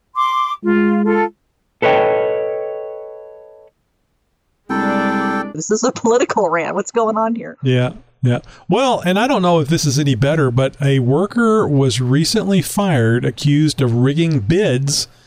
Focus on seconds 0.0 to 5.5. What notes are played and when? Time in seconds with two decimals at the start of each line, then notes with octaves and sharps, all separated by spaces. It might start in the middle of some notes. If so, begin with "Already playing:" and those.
0.16 C6 D6
0.64 G#3 F4
1.05 F4 A4
1.82 A4 B4 C#5 D#5 G5
4.70 C2 G#3 D4 A4 D5 G5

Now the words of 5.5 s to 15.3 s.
This is a political rant. What's going on here? Yeah. Yeah. Well, and I don't know if this is any better, but a worker was recently fired accused of rigging bids